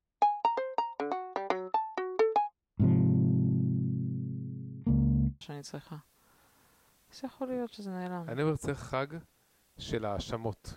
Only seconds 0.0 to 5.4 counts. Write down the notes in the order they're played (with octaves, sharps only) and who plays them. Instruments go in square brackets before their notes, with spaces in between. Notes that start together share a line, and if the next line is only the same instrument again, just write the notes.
[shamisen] G#5
A#5
C5
A#5
D3
F#4
G3
F#3
A5
F#4
A4
G#5
[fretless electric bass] G#2 C3 F3
C#2 A#3